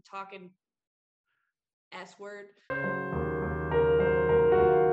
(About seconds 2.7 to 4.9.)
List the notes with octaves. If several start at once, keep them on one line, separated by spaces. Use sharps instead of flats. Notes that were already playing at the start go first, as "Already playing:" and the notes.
Already playing: C#3 C5
F#3
D#2
D#2
C#3 A#4
F#3 C5
D#2 A#4
F#4
D#2 F4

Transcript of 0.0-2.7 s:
talking S word.